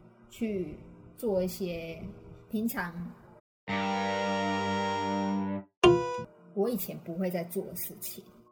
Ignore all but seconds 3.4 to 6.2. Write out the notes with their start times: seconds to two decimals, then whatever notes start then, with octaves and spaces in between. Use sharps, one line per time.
3.69 G2 A#4
5.84 F4 B4